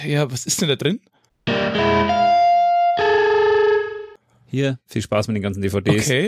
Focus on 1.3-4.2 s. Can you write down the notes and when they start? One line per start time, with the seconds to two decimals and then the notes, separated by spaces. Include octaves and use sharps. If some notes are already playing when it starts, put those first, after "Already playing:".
1.48 G3 A#3
1.75 G#3 E4
2.09 F5
2.99 G#4 A4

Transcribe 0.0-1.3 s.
Ja, was ist denn da drin?